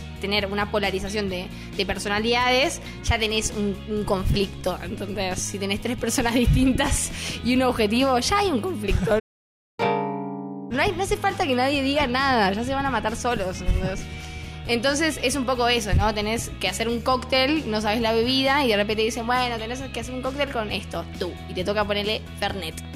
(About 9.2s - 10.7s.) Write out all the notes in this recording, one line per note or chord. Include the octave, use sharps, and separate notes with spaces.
C#3 G3 D4 A#4